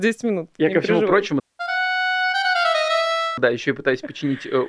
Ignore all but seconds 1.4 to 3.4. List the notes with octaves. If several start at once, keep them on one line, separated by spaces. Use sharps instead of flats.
F5
F#5
G5
F#5
F5
E5
D#5
E5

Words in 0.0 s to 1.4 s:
10 минут. Я, ко всему прочему,